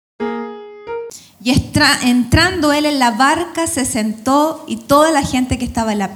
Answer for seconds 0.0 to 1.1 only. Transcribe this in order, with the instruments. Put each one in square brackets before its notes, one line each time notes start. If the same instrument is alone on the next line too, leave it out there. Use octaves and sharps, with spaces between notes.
[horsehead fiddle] A#3 [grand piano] G#4
[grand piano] A#4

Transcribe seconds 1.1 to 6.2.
Y entrando él en la barca se sentó y toda la gente que estaba en la